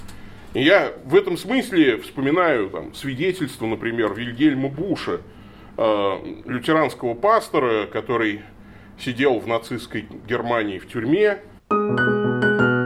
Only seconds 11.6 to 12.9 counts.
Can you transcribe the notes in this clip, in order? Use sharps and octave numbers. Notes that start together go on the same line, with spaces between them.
G#3 D#6
B2
F#6
G#3
B2
G#3 F#6
B2 F6